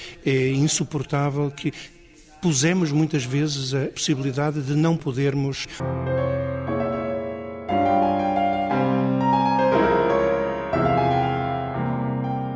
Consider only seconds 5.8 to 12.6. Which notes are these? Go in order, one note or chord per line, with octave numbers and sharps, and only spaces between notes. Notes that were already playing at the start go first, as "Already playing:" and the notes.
Already playing: F2 C3 E3 C5
C5
C#5
A#2 G#3 E4 C#5
E5
C#5
G2 G3 C#4 F4 F5
G5
G#5
G5
F5
F5
C3 G3 C4 G#5
A#5
G#5
G#5
C5
C#2 C#3 F3 G#3 E4 A#4
A#4
C#5
E2 C3 F3 G#3 E4 E5
F5
G#5
G5
F5
C3 E3 G3 A#3
G5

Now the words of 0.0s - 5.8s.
é, insuportável que pusemos muitas vezes a possibilidade de não podermos